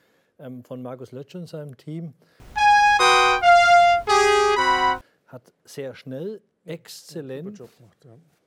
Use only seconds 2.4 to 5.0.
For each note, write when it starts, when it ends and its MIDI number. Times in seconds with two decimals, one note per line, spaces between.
2.57 2.97 80
2.99 3.36 66
2.99 3.36 71
2.99 3.36 79
2.99 3.36 84
2.99 3.36 87
3.43 3.97 77
4.08 4.56 67
4.08 4.56 68
4.57 4.93 60
4.57 4.93 66
4.57 4.93 78
4.57 4.93 83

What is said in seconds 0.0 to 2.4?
ähm, von Markus Lötsch und seinem Team,